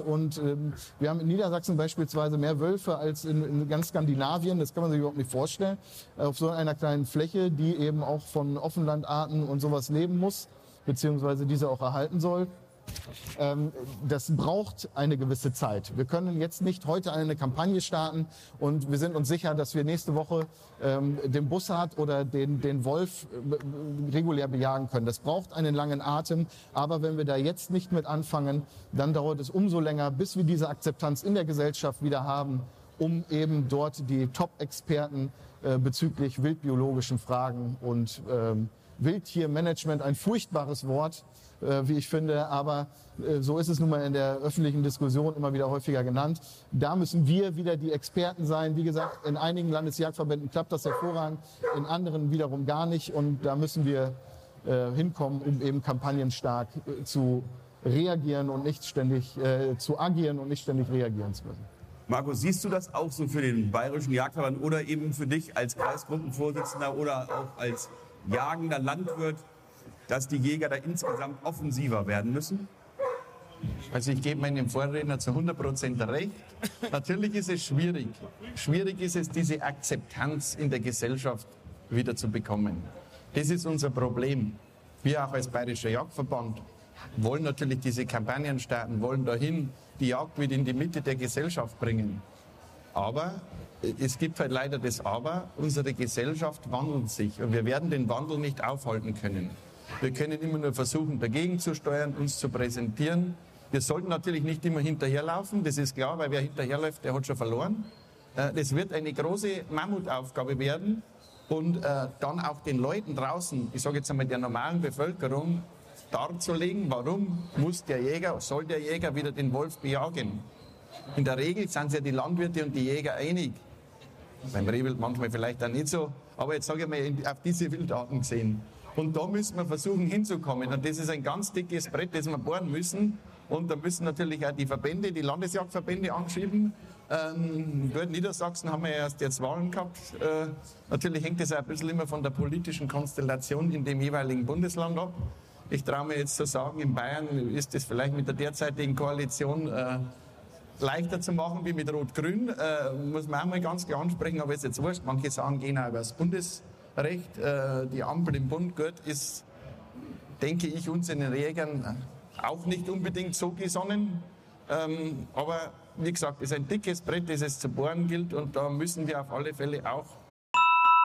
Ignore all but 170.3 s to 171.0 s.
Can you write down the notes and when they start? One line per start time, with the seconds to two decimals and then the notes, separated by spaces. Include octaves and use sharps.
170.54 B5 E6 E7
170.85 B5 E6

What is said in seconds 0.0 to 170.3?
Und ähm, wir haben in Niedersachsen beispielsweise mehr Wölfe als in, ganz Skandinavien. Das kann man sich überhaupt nicht vorstellen. Auf so einer kleinen Fläche, die eben auch von Offenlandarten und sowas leben muss, beziehungsweise diese auch erhalten soll. Ähm, das braucht eine gewisse Zeit. Wir können jetzt nicht heute eine Kampagne starten und wir sind uns sicher, dass wir nächste Woche ähm, den Bussard oder den, den Wolf äh, regulär bejagen können. Das braucht einen langen Atem. Aber wenn wir da jetzt nicht mit anfangen, dann dauert es umso länger, bis wir diese Akzeptanz in der Gesellschaft wieder haben, um eben dort die Top-Experten äh, bezüglich wildbiologischen Fragen und ähm, Wildtiermanagement, ein furchtbares Wort, äh, wie ich finde, aber äh, so ist es nun mal in der öffentlichen Diskussion immer wieder häufiger genannt. Da müssen wir wieder die Experten sein. Wie gesagt, in einigen Landesjagdverbänden klappt das hervorragend, in anderen wiederum gar nicht und da müssen wir äh, hinkommen, um eben kampagnenstark äh, zu reagieren und nicht ständig äh, zu agieren und nicht ständig reagieren zu müssen. Markus, siehst du das auch so für den Bayerischen Jagdverband oder eben für dich als Kreisgruppenvorsitzender oder auch als jagender Landwirt? dass die Jäger da insgesamt offensiver werden müssen? Also ich gebe meinem Vorredner zu 100 Prozent recht. Natürlich ist es schwierig. Schwierig ist es, diese Akzeptanz in der Gesellschaft wieder zu bekommen. Das ist unser Problem. Wir auch als Bayerischer Jagdverband wollen natürlich diese Kampagnen starten, wollen dahin die Jagd wieder in die Mitte der Gesellschaft bringen. Aber es gibt halt leider das Aber, unsere Gesellschaft wandelt sich und wir werden den Wandel nicht aufhalten können. Wir können immer nur versuchen, dagegen zu steuern, uns zu präsentieren. Wir sollten natürlich nicht immer hinterherlaufen, das ist klar, weil wer hinterherläuft, der hat schon verloren. Äh, das wird eine große Mammutaufgabe werden und äh, dann auch den Leuten draußen, ich sage jetzt einmal der normalen Bevölkerung, darzulegen, warum muss der Jäger, soll der Jäger wieder den Wolf bejagen. In der Regel sind sich ja die Landwirte und die Jäger einig. Beim Rehwild manchmal vielleicht auch nicht so, aber jetzt sage ich mal, auf diese Wildarten gesehen. Und da müssen wir versuchen hinzukommen. Und das ist ein ganz dickes Brett, das wir bohren müssen. Und da müssen natürlich auch die Verbände, die Landesjagdverbände angeschrieben. Ähm, dort in Niedersachsen haben wir erst jetzt Wahlen gehabt. Äh, natürlich hängt das auch ein bisschen immer von der politischen Konstellation in dem jeweiligen Bundesland ab. Ich traue mir jetzt zu sagen, in Bayern ist das vielleicht mit der derzeitigen Koalition äh, leichter zu machen wie mit Rot-Grün. Äh, muss man auch mal ganz klar ansprechen, aber ist jetzt wurscht. Manche sagen, gehen auch über das Bundesrecht. Äh, die Ampel im Bund gehört, ist, denke ich, uns in den Jägern auch nicht unbedingt so gesonnen. Ähm, aber wie gesagt, es ist ein dickes Brett, das es zu bohren gilt und da müssen wir auf alle Fälle auch